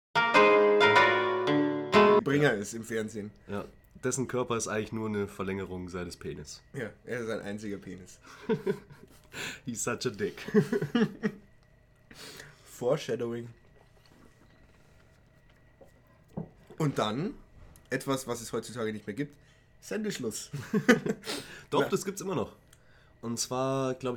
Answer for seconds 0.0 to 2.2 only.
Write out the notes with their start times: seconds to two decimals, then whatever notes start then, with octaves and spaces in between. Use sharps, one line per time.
0.15 A#3 A#4
0.34 G#3 D#4 G#4 B4 C5 D#5
0.80 A2 A#4 B4 F5
0.95 F4 F#4 B4 C#5 D5
1.47 D3
1.92 B2 G#3 A3 B3